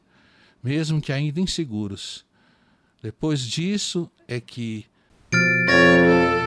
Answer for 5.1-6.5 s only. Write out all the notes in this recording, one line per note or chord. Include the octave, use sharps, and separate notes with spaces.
B2 F3 F6 A6 D7
F2 C#5 A6 A#6
A4